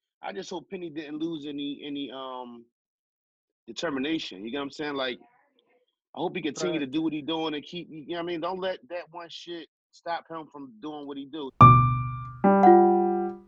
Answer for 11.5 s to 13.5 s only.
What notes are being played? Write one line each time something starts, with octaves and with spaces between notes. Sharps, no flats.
A1 D2 B2 D6
G3
F4 F#5